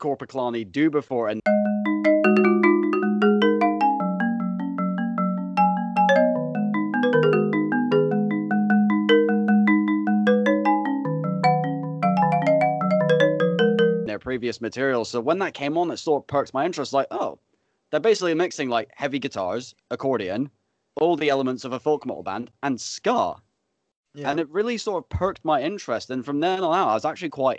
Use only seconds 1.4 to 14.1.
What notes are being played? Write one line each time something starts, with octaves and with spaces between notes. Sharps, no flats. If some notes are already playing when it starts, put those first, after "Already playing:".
G#3 D#5
G#3
D#4
D#4 D#5
G#3 F#4
F#4
G#3 F4
D#4 F4
D#4
F#4
G#3
G#3 G#4
D#4 A#4
D#4 F5
C#4 G#5
F#3
A#3
F#3
C#4
F#3
A#3
F#3
C#4
F#3 G#5
A#3
F#3 G#5
C#5
B3 D#5
D#3
G#3
D#4
B3
B4
D#3 A#4
G#4
G#3 F#4
D#4
B3
D#3 G#4
G#3
D#4
G#3
G#3
D#4
D#4 A#4
G#3
G#3
D#4
D#4
G#3
G#3 B4
D#4 C#5
D#4 G#5
C#4
D#3
F#3
D#3 F#5
C#4
D#3
F#3 F5
G#5
D#3
F5
C#4 D#5
D#3 F#5
F#3
D#5
D#3
B4
D#4 C#5
F3 B4
G#3 A#4
F3 A#4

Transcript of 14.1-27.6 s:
their previous material. So when that came on, it sort of perked my interest. Like, oh, they're basically mixing like heavy guitars, accordion, all the elements of a folk metal band, and ska. Yeah. And it really sort of perked my interest. And from then on out, I was actually quite